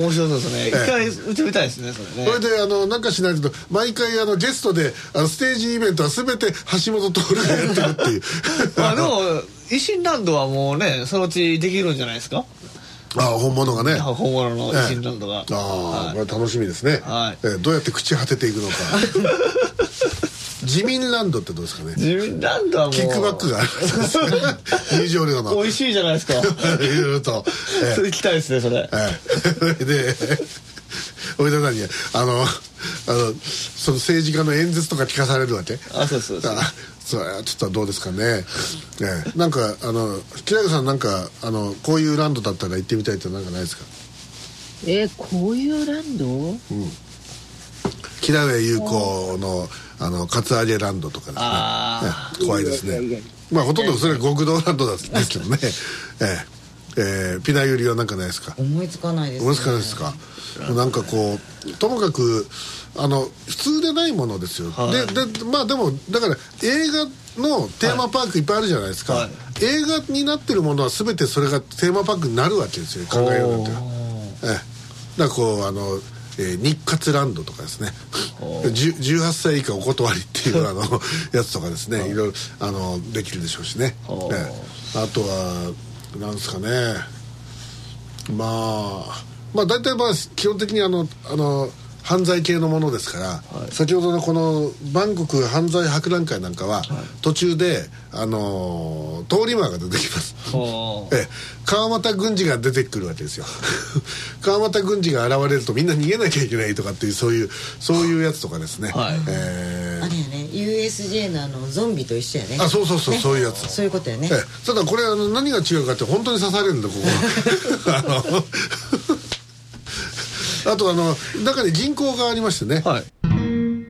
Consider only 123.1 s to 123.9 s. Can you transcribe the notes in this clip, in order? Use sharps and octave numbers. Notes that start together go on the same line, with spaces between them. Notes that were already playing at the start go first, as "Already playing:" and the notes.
E3
G#2
A#3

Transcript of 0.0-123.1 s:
面白そうですね。え。一回打ってみたいですねそれね。それであのなんかしないと毎回あのゲストであのステージイベントは全て橋本徹がやってるっていう。まあでも維新ランドはもうねそのうちできるんじゃないですか？あ本物がね。本物の維新ランドが、ああ、これ楽しみですね、はい。えーどうやって朽ち果てていくのか。自民ランドってどうですかね？自民ランドはもうキックバックがある。入場料の。美味しいじゃないですか。いろいろと、えそれ行きたいですねそれ。えええ。でおいで何あのあのその政治家の演説とか聞かされるわけ？あそうそうそう。あそれはちょっとどうですかね。ねなんかあの木永さんなんかあのこういうランドだったら行ってみたいってなんかないですか？えー、こういうランド？木永優子のあのカツアゲランドとかですね。あええ怖いですね。まあほとんどそれは極道ランドだですけどね。えええー、ピナユリは何かないですか？思いつかないです、思いつかないですか？なんかこうともかくあの普通でないものですよ、はい。ででまあでもだから映画のテーマパークいっぱいあるじゃないですか、はい。映画になってるものは全てそれがテーマパークになるわけですよ考えようなんて。ええ。だからこうあの、えー日活ランドとかですね。10 18歳以下お断りっていう あの やつとかですね。いろいろあのできるでしょうしね、おー。ええ。あとはなんですかね。まあまあ大体まあ基本的にあのあの犯罪系のものですから、先ほどのこのバンコク犯罪博覧会なんかは、途中で、あのー通り魔が出てきます。ええ。川俣軍司が出てくるわけですよ。川俣軍司が現れるとみんな逃げなきゃいけないとかっていうそういうそういうやつとかですね、はい。えあれやね USJ のあのゾンビと一緒やね。あそうそうそうね。そういうやつ。そういうことやね。ええ。ただこれあの何が違うかって本当に刺されるんだここあのあとあの中に銀行がありましてね、はい。